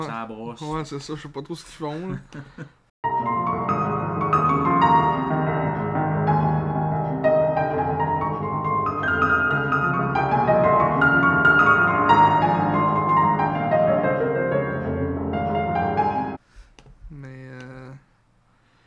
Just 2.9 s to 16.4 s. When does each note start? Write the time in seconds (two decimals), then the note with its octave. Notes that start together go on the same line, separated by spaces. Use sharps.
3.04 C2 A#5
3.20 A#2
3.26 C6
3.36 F3
3.47 C#6
3.52 C2
3.68 G#1 D#6
3.84 G#2
4.01 F3
4.17 G#1 C#6
4.33 D#2 D#6
4.49 C#3 C#6
4.65 F3 C6
4.82 D#2 A#5
4.98 C2
5.14 C3
5.30 D#3
5.47 C2
5.62 G#1
5.78 G#2
5.95 D#3
6.11 G#1
6.27 D#2 G#5
6.43 D#3
6.59 D#2
6.75 D#3
6.92 C2
7.08 C3
7.24 D#3 D#5
7.41 C2
7.56 G1 G5
7.73 F2
7.78 G#5
7.89 D#3
8.00 A#5
8.05 G1
8.21 G#1 C#6
8.38 G#2
8.43 C6
8.53 D#3
8.64 C6
8.70 G#1
8.86 G1 D#6
9.02 F2 G6
9.08 F6
9.18 C3 D#6
9.29 F6
9.34 G1
9.51 C#2 F6
9.67 C3
9.72 D#6
9.83 F3
9.94 C#6
9.99 C#2
10.15 C2 G5
10.31 A#2 G#5
10.47 F3 D#5
10.64 C2 C6
10.80 D#2 C#6
10.96 C#3
11.01 F6
11.12 F3
11.23 C#6
11.29 D#2
11.44 A#1 F6
11.59 G#2 D#6
11.66 C#6
11.77 F3
11.87 C6
11.93 A#1
12.09 G#1 A#5
12.26 G2
12.41 F3 G#5
12.58 G#1
12.74 G#1 C6
12.90 G#2
12.95 C6
13.06 F3 C6
13.17 A#5
13.22 G#1
13.39 A#1 G5
13.55 A#2 F5
13.71 F3 D#5
13.87 A#1 C#5
14.03 C#2 C5
14.19 C3 A#4
14.35 F3 C5
14.52 C#2 C#5
14.68 F1
14.84 F2
15.00 C#3
15.16 F1
15.32 G#1 F5
15.49 G#2
15.55 F5
15.66 F3
15.75 G5
15.81 G#1
15.97 C2 G#5
16.14 C3